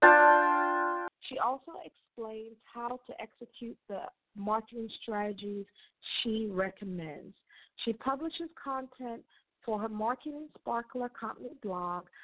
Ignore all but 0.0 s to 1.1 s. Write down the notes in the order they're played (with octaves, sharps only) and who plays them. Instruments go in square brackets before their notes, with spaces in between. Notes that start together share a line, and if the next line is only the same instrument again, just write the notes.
[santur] D4 F4 G5 A5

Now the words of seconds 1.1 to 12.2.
she also explains how to execute the marketing strategies she recommends. She publishes content for her Marketing Sparkler Company blog,